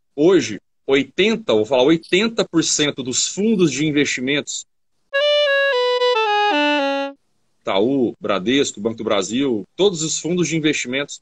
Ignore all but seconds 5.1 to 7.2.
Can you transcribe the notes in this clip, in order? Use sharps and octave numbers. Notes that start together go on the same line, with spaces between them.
C#5
D5
C#5
B4
B4
A4
G#4
D4
C#4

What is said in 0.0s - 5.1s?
hoje, 80, vou falar 80% dos fundos de investimentos